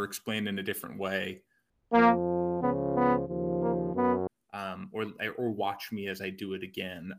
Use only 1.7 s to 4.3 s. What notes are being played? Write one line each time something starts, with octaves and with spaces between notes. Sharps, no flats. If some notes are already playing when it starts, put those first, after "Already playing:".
F2 F3 A#3
C#2 C#3 F3 B3
B3
D#2 C#3 F3
A#3
F#2 B3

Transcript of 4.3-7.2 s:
Um, or or watch me as I do it again.